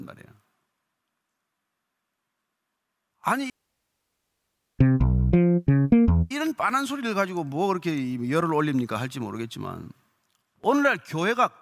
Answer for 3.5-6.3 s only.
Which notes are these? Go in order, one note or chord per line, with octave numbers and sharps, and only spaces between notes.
C3
B1
F3
C#3
A#3
E2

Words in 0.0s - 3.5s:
말이에요. 아니,